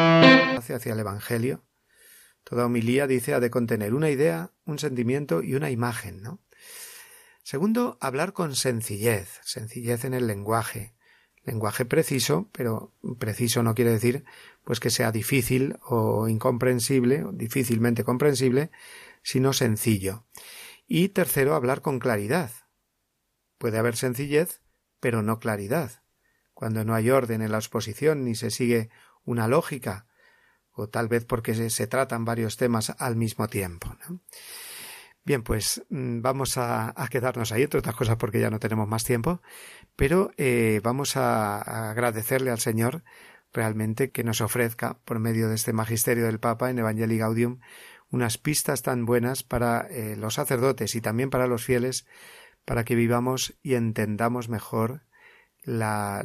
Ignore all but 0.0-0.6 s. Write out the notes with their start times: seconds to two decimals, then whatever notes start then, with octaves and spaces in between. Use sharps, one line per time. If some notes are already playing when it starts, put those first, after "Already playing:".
Already playing: E3
0.23 C4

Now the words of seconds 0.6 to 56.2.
hacia el Evangelio. Toda homilía, dice, ha de contener una idea, un sentimiento y una imagen, ¿no? Segundo, hablar con sencillez, sencillez en el lenguaje. Lenguaje preciso, pero preciso no quiere decir pues que sea difícil o incomprensible, o difícilmente comprensible, sino sencillo. Y tercero, hablar con claridad. Puede haber sencillez, pero no claridad. Cuando no hay orden en la exposición ni se sigue una lógica, o tal vez porque se, tratan varios temas al mismo tiempo. Bien, pues mm, vamos a, quedarnos ahí, entre otras cosas porque ya no tenemos más tiempo, pero eh, vamos a, agradecerle al Señor realmente que nos ofrezca, por medio de este magisterio del Papa en Evangelii Gaudium, unas pistas tan buenas para eh, los sacerdotes y también para los fieles, para que vivamos y entendamos mejor la,